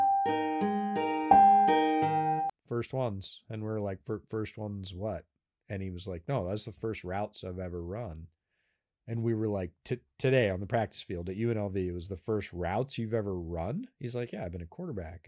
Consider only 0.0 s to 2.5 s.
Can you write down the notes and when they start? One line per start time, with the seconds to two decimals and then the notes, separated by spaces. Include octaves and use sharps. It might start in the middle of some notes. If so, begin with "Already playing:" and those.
Already playing: G5
0.26 D#4 A#4
0.61 G#3
0.96 D#4 A#4
1.31 G#3 G5
1.68 D#4 A#4
2.02 D#3